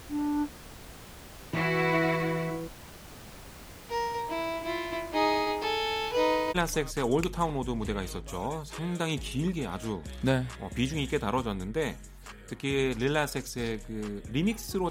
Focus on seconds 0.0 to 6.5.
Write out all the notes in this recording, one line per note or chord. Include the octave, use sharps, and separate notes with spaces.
D4
E3 E4 F#4
A#4
E4
E4 F4
D#4 G#4
A4 G#5
D#4 B4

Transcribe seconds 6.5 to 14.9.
나스 X의 Old Town Road 무대가 있었죠. 상당히 길게 아주 네. 어, 비중 있게 다뤄졌는데 특히 릴 나스 X의 그 리믹스로